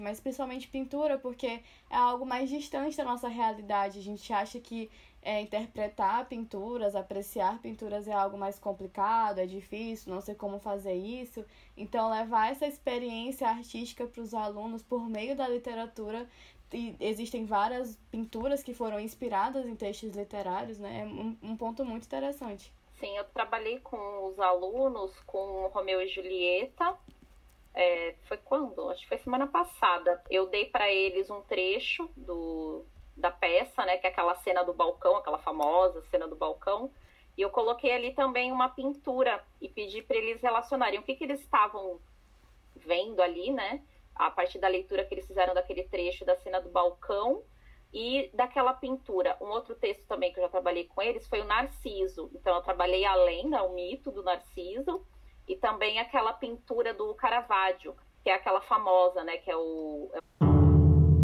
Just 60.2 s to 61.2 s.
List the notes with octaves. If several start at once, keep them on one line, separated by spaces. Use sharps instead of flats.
E2 G2 B2 D3 D#3 F#3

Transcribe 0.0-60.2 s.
mas principalmente pintura porque é algo mais distante da nossa realidade. A gente acha que é, interpretar pinturas, apreciar pinturas é algo mais complicado, é difícil, não sei como fazer isso. Então, levar essa experiência artística para os alunos por meio da literatura. E existem várias pinturas que foram inspiradas em textos literários, né? É um, um ponto muito interessante. Sim, eu trabalhei com os alunos com Romeu e Julieta. É, foi quando? Acho que foi semana passada. Eu dei para eles um trecho do, da peça, né? Que é aquela cena do balcão, aquela famosa cena do balcão. E eu coloquei ali também uma pintura e pedi para eles relacionarem o que, que eles estavam vendo ali, né? A partir da leitura que eles fizeram daquele trecho da cena do balcão e daquela pintura. Um outro texto também que eu já trabalhei com eles foi o Narciso. Então eu trabalhei a lenda, o mito do Narciso e também aquela pintura do Caravaggio, que é aquela famosa, né, que é o, é